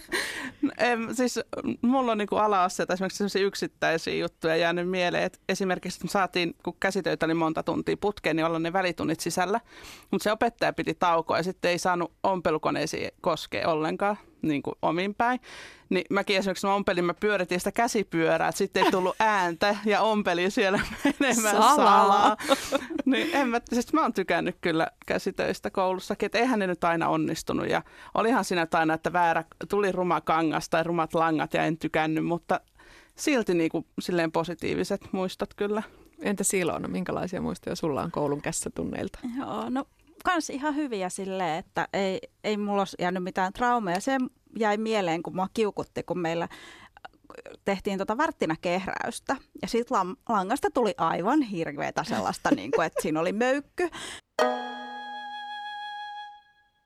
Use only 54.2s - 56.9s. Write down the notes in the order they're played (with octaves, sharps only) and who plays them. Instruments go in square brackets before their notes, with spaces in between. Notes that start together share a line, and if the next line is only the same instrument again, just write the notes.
[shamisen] B3 D#5 [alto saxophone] G#5